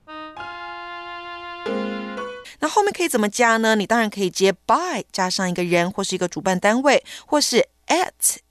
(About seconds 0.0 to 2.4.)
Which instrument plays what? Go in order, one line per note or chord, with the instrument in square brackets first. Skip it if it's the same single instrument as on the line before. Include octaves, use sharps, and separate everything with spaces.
[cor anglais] D#4
[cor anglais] F4 [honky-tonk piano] G#5 F6
[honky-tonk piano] G#3 A#3 C4
B4 C#6 F#6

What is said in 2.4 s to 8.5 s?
那后面可以怎么加呢？你当然可以接 by 加上一个人或是一个主办单位，或是 at。